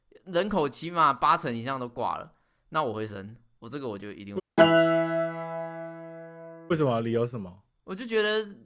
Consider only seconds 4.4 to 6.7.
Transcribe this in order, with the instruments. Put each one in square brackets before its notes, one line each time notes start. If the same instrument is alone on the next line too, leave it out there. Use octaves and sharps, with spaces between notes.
[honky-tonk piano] E3 E5 F#6 F7